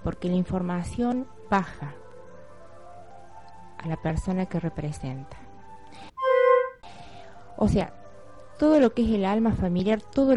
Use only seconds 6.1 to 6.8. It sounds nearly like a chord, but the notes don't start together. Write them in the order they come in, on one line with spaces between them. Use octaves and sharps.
C6 C5 B4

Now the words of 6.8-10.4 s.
O sea, todo lo que es el alma familiar, todo